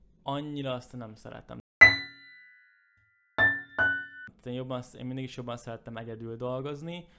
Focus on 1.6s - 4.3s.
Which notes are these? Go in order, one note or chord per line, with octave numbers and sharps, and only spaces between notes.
B6
A6
F#6